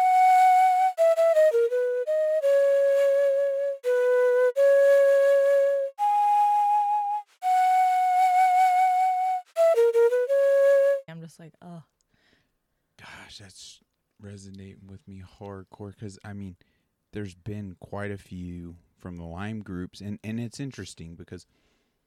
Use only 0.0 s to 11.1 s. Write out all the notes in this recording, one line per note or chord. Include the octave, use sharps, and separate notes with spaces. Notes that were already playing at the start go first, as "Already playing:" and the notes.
Already playing: F#5
E5
E5
D#5
A#4
B4
D#5
C#5
B4
C#5
G#5
F#5
E5
A#4
A#4
B4
C#5